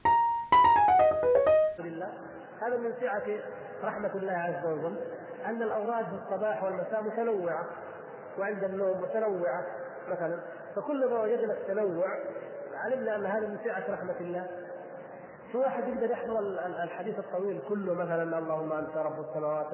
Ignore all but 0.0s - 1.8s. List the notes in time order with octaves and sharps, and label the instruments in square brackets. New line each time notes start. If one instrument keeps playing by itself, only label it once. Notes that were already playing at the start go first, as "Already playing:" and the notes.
[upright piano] A#5
B5
A#5
G#5
F#5
D#5
D#5
B4
C#5
D#5